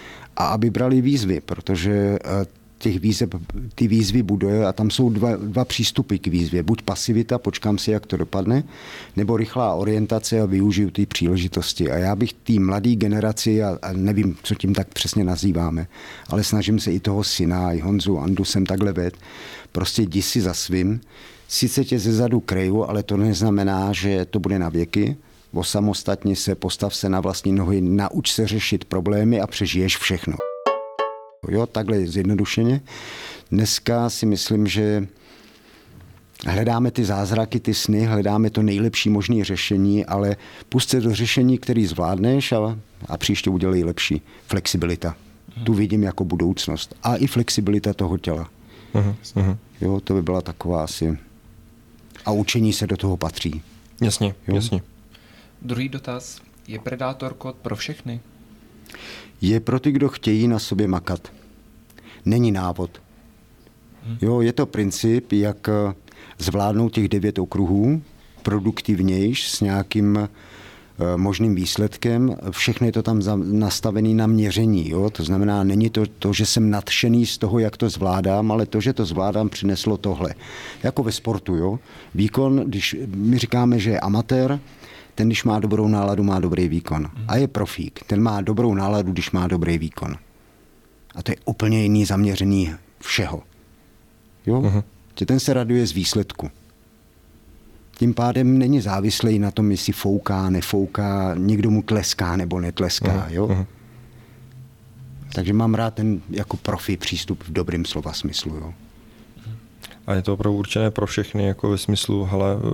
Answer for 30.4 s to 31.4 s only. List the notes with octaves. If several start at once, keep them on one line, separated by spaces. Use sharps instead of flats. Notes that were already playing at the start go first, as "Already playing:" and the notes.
Already playing: B4 D5
A4 C#5
A4 C#5